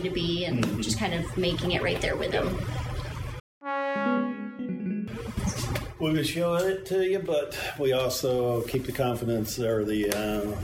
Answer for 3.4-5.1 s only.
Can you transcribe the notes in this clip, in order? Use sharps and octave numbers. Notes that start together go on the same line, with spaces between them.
C#4
G#3
B3
G#3
B3
F#3
G#3
F#3
G#3